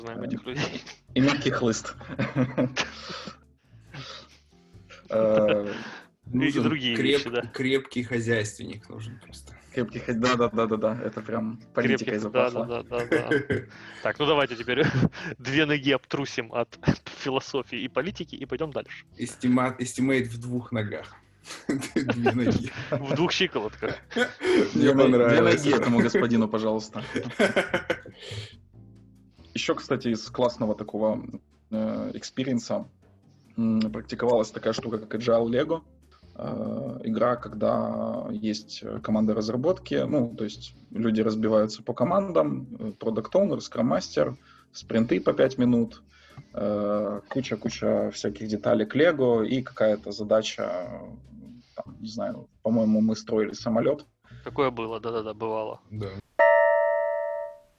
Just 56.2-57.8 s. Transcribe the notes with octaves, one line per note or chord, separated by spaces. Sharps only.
D5 E5 A#5 A#6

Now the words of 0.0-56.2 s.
знаем Э, этих людей. и мягкий хлыст. Нужен другие креп- вещи, да. Крепкий хозяйственник нужен просто. Крепкий хозяин. Да, да, да, да, да. Это прям политикой Крепких- да, да, да, да, да. Так, ну давайте теперь две ноги обтрусим от философии и политики и пойдем дальше. Эстимейт в двух ногах. Две ноги. В двух щиколотках. Мне ноги- две понравилось. ноги этому господину, пожалуйста. Еще, кстати, из классного такого э, experience а практиковалась такая штука, как Agile Lego. Э, игра, когда есть э, команда разработки, ну, то есть люди разбиваются по командам, э, Product Owner, Scrum Master, спринты по 5 минут, куча-куча всяких деталей к Lego и какая-то задача, там, не знаю, по-моему, мы строили самолет, Такое было, да-да-да, бывало. Да, у